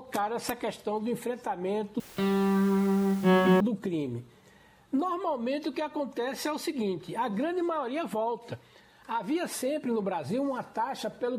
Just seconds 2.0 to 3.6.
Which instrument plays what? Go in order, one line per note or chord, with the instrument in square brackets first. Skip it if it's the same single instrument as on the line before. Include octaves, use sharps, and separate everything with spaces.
[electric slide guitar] G3
[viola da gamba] F#3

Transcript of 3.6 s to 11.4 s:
do crime. Normalmente o que acontece é o seguinte: a grande maioria volta. Havia sempre no Brasil uma taxa, pelo